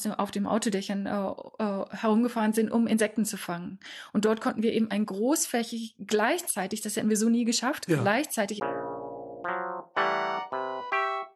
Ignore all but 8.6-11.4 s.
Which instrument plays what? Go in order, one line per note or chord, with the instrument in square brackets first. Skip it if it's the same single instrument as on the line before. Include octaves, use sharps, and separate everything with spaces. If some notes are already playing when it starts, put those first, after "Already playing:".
[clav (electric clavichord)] A#1 C#3
F3 F#3
[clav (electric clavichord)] E3 G3 A3 [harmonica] D5 F#5 A#5
[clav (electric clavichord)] C3 [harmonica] B4
[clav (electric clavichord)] G4 [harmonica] E5 C#6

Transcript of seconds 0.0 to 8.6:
dem, auf dem Autodächern äh, äh, herumgefahren sind, um Insekten zu fangen. Und dort konnten wir eben ein großflächig gleichzeitig, das hätten wir so nie geschafft, ja. gleichzeitig